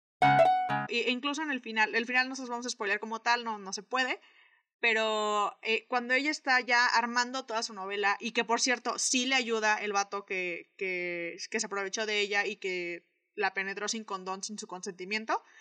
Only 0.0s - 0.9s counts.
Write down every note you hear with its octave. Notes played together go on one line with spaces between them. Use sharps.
C#3 G#3 B3 F#5
E5
F#5
C#3 G#3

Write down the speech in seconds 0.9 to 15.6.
E incluso en el final, el final no nos vamos a spoiler como tal, no, no se puede. Pero eh, cuando ella está ya armando toda su novela, y que por cierto, sí le ayuda el vato que, que, que se aprovechó de ella y que la penetró sin condón, sin su consentimiento,